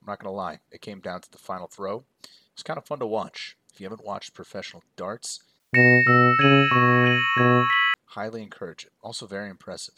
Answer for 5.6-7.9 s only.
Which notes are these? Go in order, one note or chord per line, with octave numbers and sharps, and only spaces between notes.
B2 A#6 C#7 E7
B2 E6
C#3 G#6 D#7 F#7
B2 C#6
G#6 D#7 F#7
B2 G#6
B6 F#7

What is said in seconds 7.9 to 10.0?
highly encourage it. Also, very impressive.